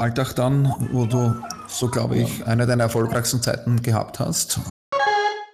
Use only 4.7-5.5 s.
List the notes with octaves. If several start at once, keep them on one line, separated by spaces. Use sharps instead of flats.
C#5
G#5
G#4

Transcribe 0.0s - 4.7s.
Alltag dann, wo du so, glaube ich, eine deiner erfolgreichsten Zeiten gehabt hast.